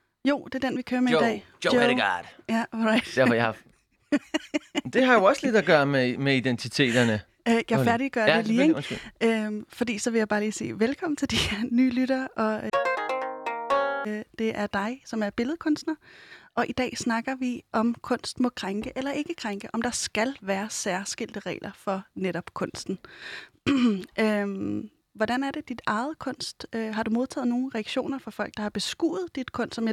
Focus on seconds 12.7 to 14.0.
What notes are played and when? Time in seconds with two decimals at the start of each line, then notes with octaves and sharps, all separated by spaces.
12.73 A#3 C#5
12.85 C5
12.97 D#3 G#4
13.09 C4
13.22 D#3
13.46 A#3
13.70 C3 C#4